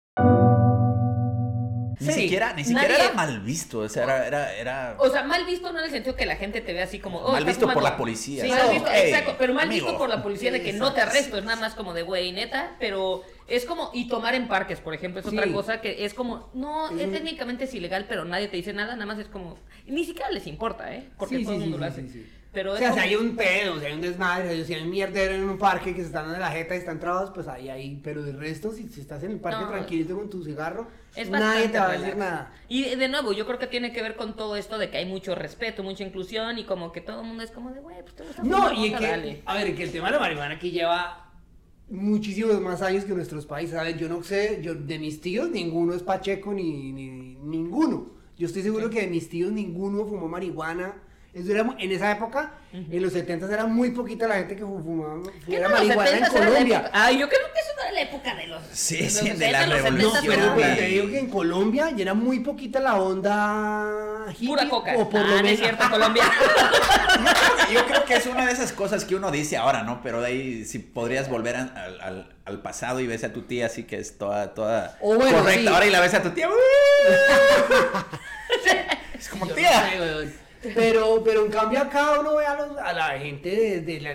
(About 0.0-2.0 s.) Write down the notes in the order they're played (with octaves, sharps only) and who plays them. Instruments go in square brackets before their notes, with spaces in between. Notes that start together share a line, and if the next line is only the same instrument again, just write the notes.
[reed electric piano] G2 A#2 B3 D5 F#5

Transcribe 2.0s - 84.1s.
Ni Sí, siquiera, ni siquiera nadie- era mal visto, o sea, era, era, era- O sea, mal visto no en el sentido que la gente te vea así como... oh, Mal visto por la policía. Sí, Sí, mal no, visto, hey, exacto, pero mal amigo. visto por la policía de que no te arresto, es nada más como de güey, neta, pero es como... Y tomar en parques, por ejemplo, es otra cosa que es como... No, es técnicamente es ilegal, pero nadie te dice nada, nada más es como... Ni siquiera les importa, ¿eh? Porque Sí, todo el sí, mundo sí, lo hace. Pero O es sea, si hay un pedo, si hay un desmadre, si hay un mierdero en un parque que se están dando la jeta y están trabados, pues ahí, ahí. Pero de resto, si, si estás en el parque No. tranquilito con tu cigarro, Es nadie te va a decir nada. Y de nuevo, yo creo que tiene que ver con todo esto de que hay mucho respeto, mucha inclusión y como que todo el mundo es como de, güey, pues te gusta No, y mota, que, dale". a ver, que el tema de la marihuana aquí lleva muchísimos más años que nuestros países. ¿sabes? Yo no sé, yo, de mis tíos ninguno es Pacheco ni, ni- ninguno. Yo estoy seguro que de mis tíos ninguno fumó marihuana. Eso era, en esa época, en los 70 era muy poquita la gente que fu- fumaba ¿Qué fumaba no, los marihuana en 70s era la Colombia. época- Ay, yo creo que eso no era la época de los. Sí, los sí, de 60, la los 70s revolución, No, pero, era- pero te digo que en Colombia ya era muy poquita la onda hippie, Pura coca. O por ah, lo no es menos. cierto, Colombia. Yo creo que es una de esas cosas que uno dice ahora, ¿no? Pero de ahí si podrías volver a- al, al- al pasado y ves a tu tía así que es toda, toda bueno, correcta. sí. Ahora y la ves a tu tía. ¡uh! es como Yo tía. sé. Pero, pero en cambio acá uno ve a, los- a la gente de, de la,